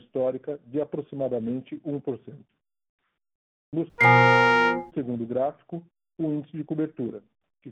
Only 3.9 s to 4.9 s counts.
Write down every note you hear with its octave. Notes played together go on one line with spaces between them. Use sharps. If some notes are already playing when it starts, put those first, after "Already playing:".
B2 F3 A#4 G#5 C7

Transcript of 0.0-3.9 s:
histórica de aproximadamente 1%. No